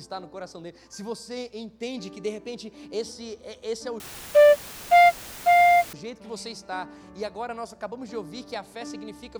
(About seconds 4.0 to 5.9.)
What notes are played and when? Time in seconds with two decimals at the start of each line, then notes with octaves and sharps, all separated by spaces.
4.35 D5
4.91 F5
5.46 F5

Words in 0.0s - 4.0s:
está no coração dele. Se você entende que de repente esse, esse é o